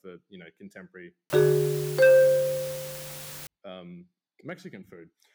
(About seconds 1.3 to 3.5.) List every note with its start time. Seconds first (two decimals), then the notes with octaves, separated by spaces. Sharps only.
1.33 D3 F#4 G#4
1.99 C5 G6